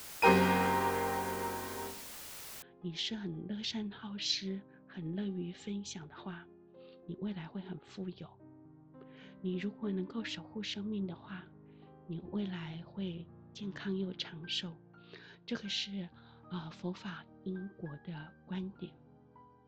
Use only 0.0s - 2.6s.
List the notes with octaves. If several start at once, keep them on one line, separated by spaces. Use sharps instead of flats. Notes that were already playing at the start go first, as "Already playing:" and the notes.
F#1 F#3 C4 G4 A#4 D#7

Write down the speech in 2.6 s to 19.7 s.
你是很乐善好施、很乐于分享的话，你未来会很富有。你如果能够守护生命的话，你未来会健康又长寿。这个是啊、呃、佛法因果的观点。